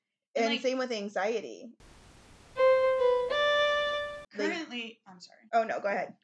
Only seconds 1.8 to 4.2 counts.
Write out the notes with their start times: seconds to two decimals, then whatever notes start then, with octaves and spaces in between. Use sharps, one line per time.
2.56 C5
2.99 B4
3.31 D5